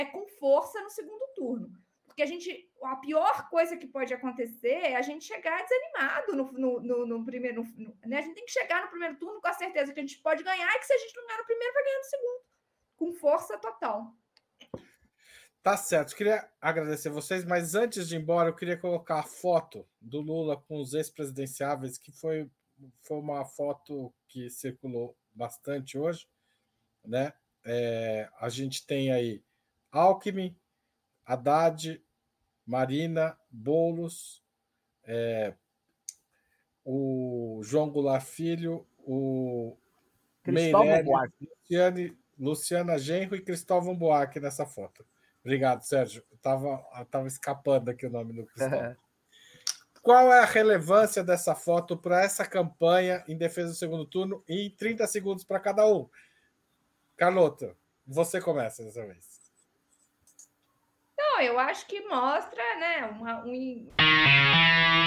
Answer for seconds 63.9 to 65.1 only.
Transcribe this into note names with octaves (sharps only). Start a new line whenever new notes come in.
D#3
C#3
E3